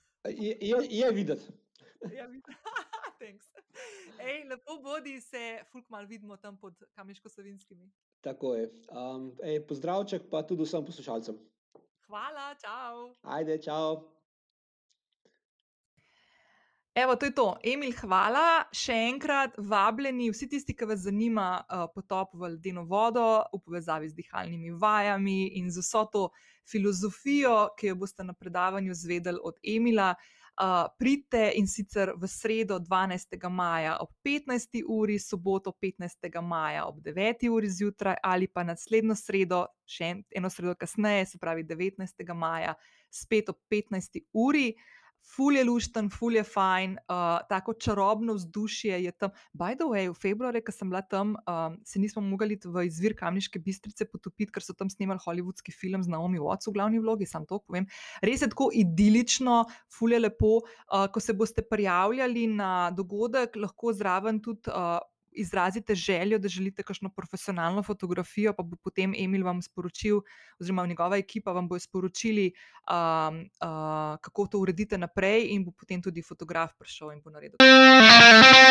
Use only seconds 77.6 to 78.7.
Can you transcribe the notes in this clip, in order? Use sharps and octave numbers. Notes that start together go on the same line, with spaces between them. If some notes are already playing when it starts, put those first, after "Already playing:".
Already playing: C4
A3
A#3
A#3
A3
C4
C4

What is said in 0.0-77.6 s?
je, je, je videti. ja, videti. Ej, lepo bodi se, fulk mal vidimo tam pod Kamiško-Savinskimi. Tako je. Um, ej, pozdravček pa tudi vsem poslušalcem. Hvala, čau. Ajde, čau. Evo, to je to. Emil, hvala. Še enkrat vabljeni vsi tisti, ki vas zanima uh, potop v ledeno vodo v povezavi z dihalnimi vajami in z vso to filozofijo, ki jo boste na predavanju zvedeli od Emila. Uh, pridite in sicer v sredo 12. maja ob 15. uri, soboto 15. maja ob 9. uri zjutraj ali pa naslednjo sredo, še eno sredo kasneje, se pravi 19. maja, spet ob 15. uri ful je lušten, ful je fajn, uh, tako čarobno vzdušje je tam. By the way, v februarju, ko sem bila tam, um, se nismo mogli v izvir Kamniške bistrice potopiti, ker so tam snimali hollywoodski film z Naomi Watts v glavni vlogi, sam to povem. Res je tako idilično, ful je lepo. Uh, ko se boste prijavljali na dogodek, lahko zraven tudi. Uh, izrazite željo, da želite kakšno profesionalno fotografijo, pa bo potem Emil vam sporočil, oziroma njegova ekipa vam bo sporočili, um, uh, kako to uredite naprej, in bo potem tudi fotograf prišel in bo naredil